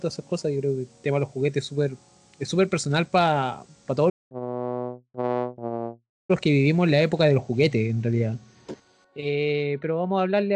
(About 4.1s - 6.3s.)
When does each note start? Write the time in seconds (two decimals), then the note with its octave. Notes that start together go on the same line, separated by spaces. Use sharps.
4.33 B2
5.17 B2
5.59 A#2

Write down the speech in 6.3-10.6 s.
los que vivimos en la época de los juguetes, en realidad. Eh, pero vamos a hablarle